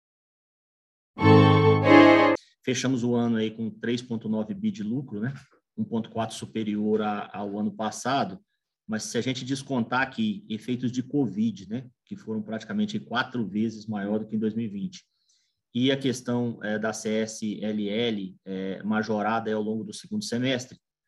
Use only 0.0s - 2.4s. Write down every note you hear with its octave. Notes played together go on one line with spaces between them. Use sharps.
G#2 D#3 C4 A4 C#6
D4 E4 G#4 C5 C#5 D#5